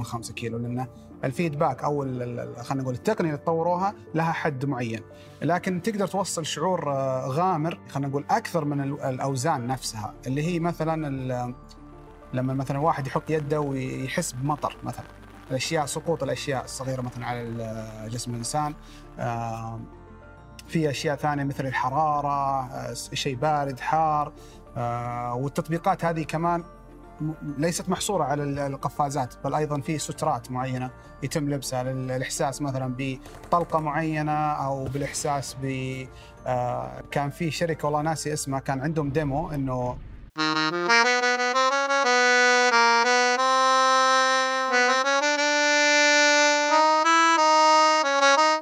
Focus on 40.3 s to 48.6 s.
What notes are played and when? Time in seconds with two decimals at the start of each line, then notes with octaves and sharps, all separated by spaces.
40.38 D#3
40.54 D#3
40.71 F3
40.88 A#3
41.04 B3
41.21 B3
41.37 B3
41.54 C4
41.71 C#4
41.88 C#4
42.04 B3
42.71 A#3
43.04 B3
43.38 C4
44.71 B3
44.88 C4
45.04 C#4
45.21 D4
45.37 D4
46.71 D#4
47.04 E4
47.37 D#4
48.04 C#4
48.21 C#4
48.37 D#4